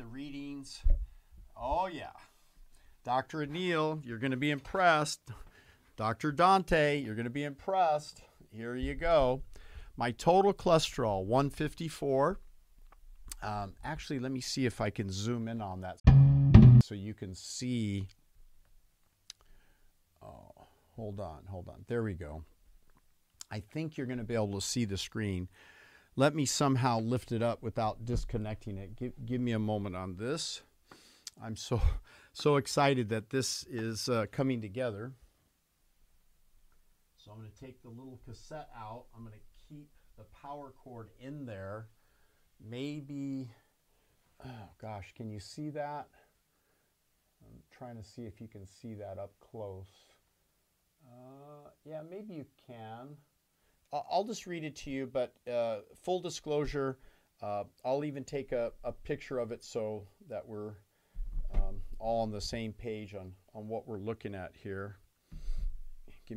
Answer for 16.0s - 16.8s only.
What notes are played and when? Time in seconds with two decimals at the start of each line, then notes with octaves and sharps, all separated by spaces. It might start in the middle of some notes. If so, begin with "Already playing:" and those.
16.07 C#3
16.54 A2
16.62 B2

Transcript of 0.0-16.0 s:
the readings. Oh, yeah. Dr. Anil, you're going to be impressed. Dr. Dante, you're going to be impressed. Here you go. My total cholesterol, 154. Um, actually, let me see if I can zoom in on that